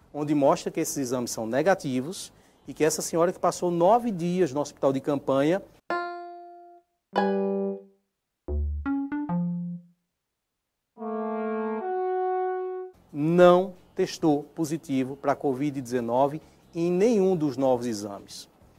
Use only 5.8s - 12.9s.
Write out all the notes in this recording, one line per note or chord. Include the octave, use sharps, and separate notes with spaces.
F4
G3 B4 G#5
D2
C#4
D4
F3
A3 A#3
F#4